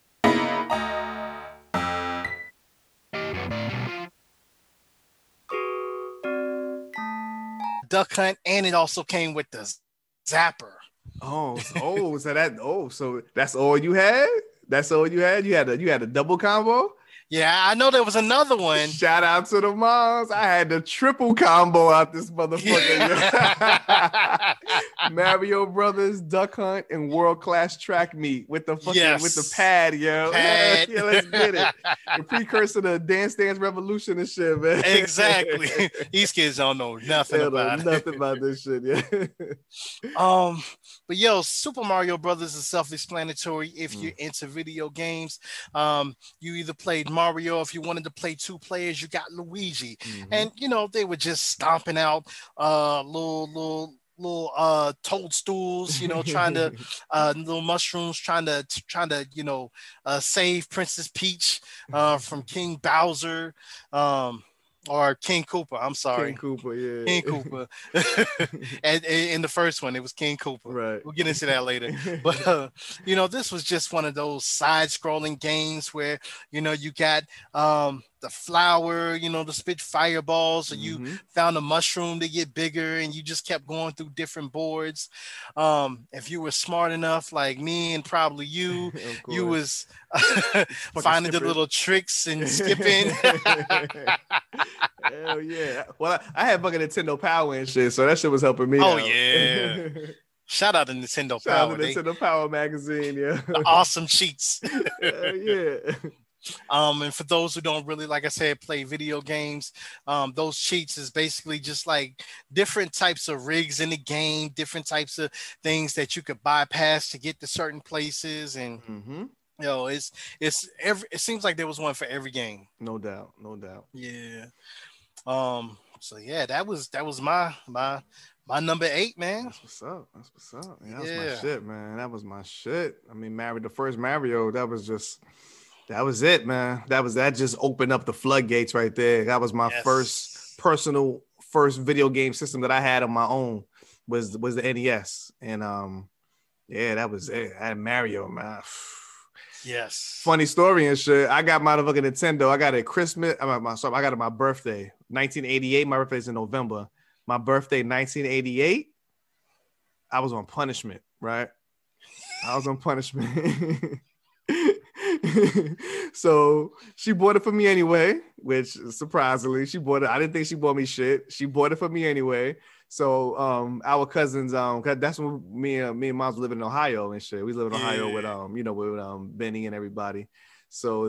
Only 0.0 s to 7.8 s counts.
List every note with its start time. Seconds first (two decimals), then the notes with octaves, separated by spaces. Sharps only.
0.24 C#3 A#3 B3 D#4 E4 A#6
0.70 D2 D#5 A#5
1.74 F2
2.25 B6
3.14 G4 D#5
3.34 F#2 B3
3.50 A2 D5
3.69 B2 G3
3.87 F3
5.49 F#4 G#4 B4 C#6 D#6
6.23 C4 F#4 D5
6.94 A3 A5 B6
7.60 G#5 A#5